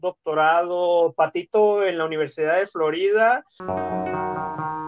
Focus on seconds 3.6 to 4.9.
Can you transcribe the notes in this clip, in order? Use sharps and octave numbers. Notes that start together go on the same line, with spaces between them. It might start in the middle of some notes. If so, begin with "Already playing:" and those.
Already playing: F#3
F#2
D#4
F#2
F#4
D#3
D#3
D#3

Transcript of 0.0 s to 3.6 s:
doctorado patito en la Universidad de Florida